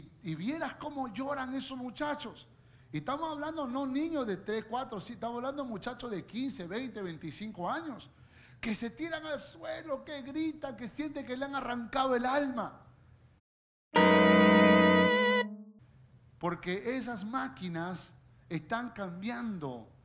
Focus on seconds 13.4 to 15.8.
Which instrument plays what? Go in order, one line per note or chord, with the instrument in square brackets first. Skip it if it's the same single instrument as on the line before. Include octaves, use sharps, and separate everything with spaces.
[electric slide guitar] F#2 A#4 [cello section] G#3 A3 [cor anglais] D#4 [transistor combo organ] B4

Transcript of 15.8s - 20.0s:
Porque esas máquinas están cambiando